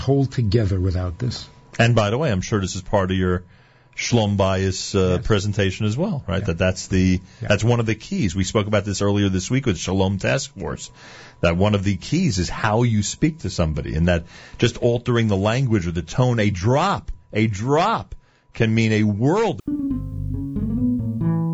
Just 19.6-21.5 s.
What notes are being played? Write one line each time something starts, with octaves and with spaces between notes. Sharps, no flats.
D4
C#4
G1 C4
G1
C#3
G1 G#3
A3
A#3
A2 B3
A2 A#3
A2 E3